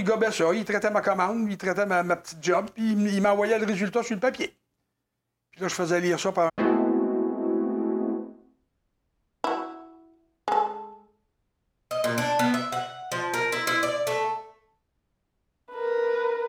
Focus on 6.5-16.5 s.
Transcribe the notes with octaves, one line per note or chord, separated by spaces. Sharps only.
G#3 A3 B3 C4 E4 F#4
E4 F#4
G#3 A4
D#5
A#2
D4
B3
E5
F#5
F3
A#4
E4
E4
D5
A3
A#4 B4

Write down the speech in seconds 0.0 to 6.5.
gobait ça, il traitait ma commande, il traitait ma, ma petite job, puis il, il m'envoyait le résultat sur le papier. Puis là, je faisais lire ça par